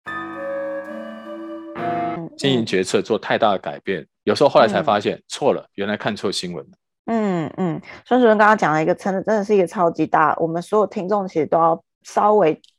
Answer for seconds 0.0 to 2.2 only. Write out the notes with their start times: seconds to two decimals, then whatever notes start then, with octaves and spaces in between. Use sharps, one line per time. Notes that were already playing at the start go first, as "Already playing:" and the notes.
0.06 G1 E4 D#6 A6
0.35 D#4 C#5
0.86 A3 D5
1.23 E4
1.75 F2 A#2 E3 F5